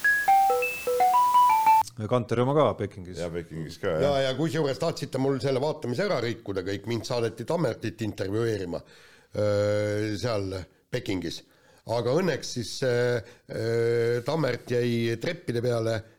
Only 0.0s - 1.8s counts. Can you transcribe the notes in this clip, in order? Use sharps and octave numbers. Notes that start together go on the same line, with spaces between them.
G#6
G5
B4
E7
B4
F#5
B5
B5
A5
A5